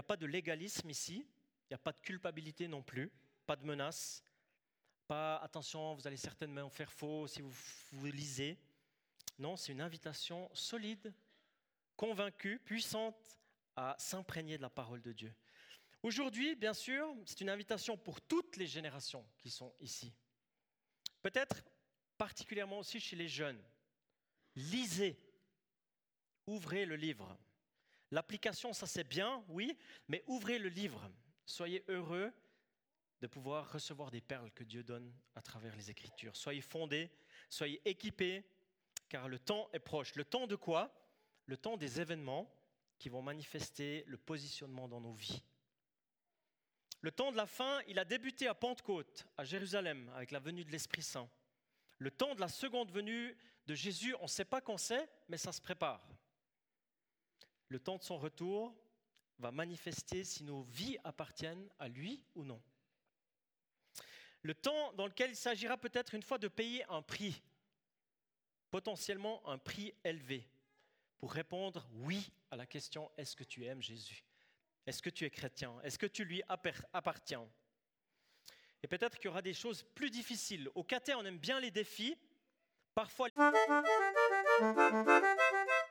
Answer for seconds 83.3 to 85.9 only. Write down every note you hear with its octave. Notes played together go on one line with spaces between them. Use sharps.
D4
A4 E5
D4
A4 E5
G4
A#4 D5
G4
A#4 D5
A3
D4 F4 A4 C5
A3
D4 F4 A4 C5
G4
C5 E5
G4
C5 E5